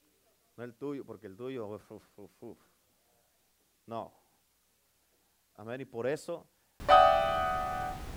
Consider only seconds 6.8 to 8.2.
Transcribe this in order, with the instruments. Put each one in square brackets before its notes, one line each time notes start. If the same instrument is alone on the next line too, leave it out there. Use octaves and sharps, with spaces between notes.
[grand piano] D5 E5 F#5 G5 D#6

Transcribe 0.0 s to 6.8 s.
No el tuyo, porque el tuyo, no. Amén. Y por eso,